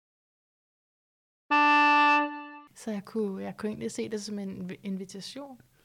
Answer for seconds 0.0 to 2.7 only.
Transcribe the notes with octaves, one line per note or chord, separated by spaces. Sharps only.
D4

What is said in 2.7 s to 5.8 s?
Så jeg kunne, jeg kunne egentlig se det som en inv- invitation.